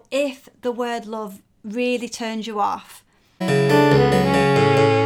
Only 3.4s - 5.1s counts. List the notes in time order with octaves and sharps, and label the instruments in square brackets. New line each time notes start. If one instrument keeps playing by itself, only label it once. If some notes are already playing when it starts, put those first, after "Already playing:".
Already playing: [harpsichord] F#3 [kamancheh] E4
[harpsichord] C#3
[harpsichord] A3 [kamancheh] D4
[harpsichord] C#2
[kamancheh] B3
[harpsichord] F#3
[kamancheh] C#4
[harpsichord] C#3
A2
A2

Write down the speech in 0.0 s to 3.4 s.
if the word love really turns you off,